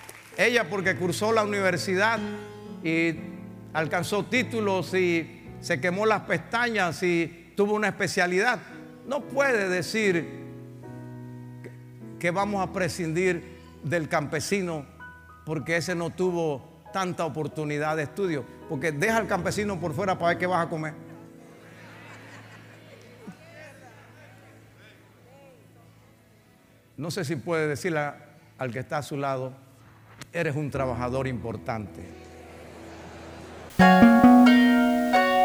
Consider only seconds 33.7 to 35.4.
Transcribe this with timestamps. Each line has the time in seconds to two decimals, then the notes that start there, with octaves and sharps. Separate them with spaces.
33.79 F#3 F#4 C#5 F5 G#5
34.02 A#3
34.23 B3
34.46 D#4 A#4 F5
35.13 F#4 C#5 F#5